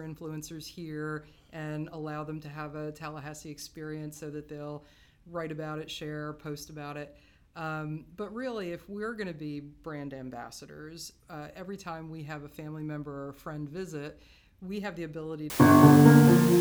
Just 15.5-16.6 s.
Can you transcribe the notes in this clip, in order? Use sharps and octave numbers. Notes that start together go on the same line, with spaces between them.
G1
D3
A#3
F3